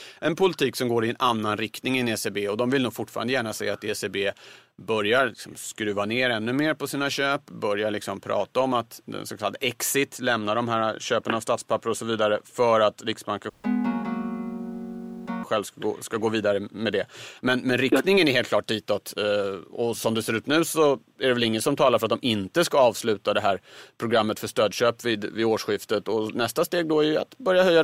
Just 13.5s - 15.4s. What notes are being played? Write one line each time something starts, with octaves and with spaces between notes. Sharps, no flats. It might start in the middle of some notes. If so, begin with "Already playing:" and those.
G#3 B3
F#3 A#3
F#3 A#3
F#3 A#3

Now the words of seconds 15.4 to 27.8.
själv ska gå, ska gå vidare med det. Men, men riktningen är helt klart ditåt eh, och som det ser ut nu så är det väl ingen som talar för att de inte ska avsluta det här programmet för stödköp vid, vid årsskiftet och nästa steg då är ju att börja höja